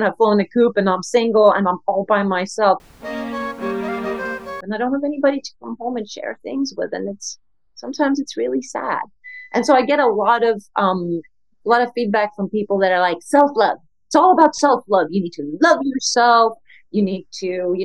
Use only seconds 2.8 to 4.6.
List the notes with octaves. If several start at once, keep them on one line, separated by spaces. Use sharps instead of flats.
A#3 C#4 D#5
C#5
G3 A#3 C#5
D#5
F5
D#5
C5
C#5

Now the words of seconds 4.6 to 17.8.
and I don't have anybody to come home and share things with. And it's sometimes it's really sad. And so I get a lot of, um, a lot of feedback from people that are like self love. It's all about self love. You need to love yourself. You need to, you